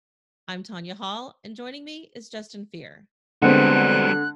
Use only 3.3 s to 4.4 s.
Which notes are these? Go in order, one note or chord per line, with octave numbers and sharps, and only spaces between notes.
D3 G3 G#3 B3 C4 F#4 F#6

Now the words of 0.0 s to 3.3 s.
I'm Tanya Hall, and joining me is Justin Fier,